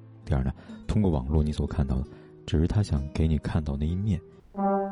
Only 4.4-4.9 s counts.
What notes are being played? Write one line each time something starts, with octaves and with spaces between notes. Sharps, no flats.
G3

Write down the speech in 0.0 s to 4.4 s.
第二呢，通过网络你所看到的，只是他想给你看到那一面，